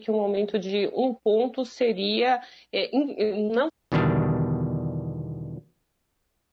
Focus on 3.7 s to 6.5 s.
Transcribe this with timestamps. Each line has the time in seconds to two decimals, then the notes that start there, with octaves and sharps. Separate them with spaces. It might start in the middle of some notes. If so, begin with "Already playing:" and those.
3.92 E2 B2 D3 D#3 G3 D4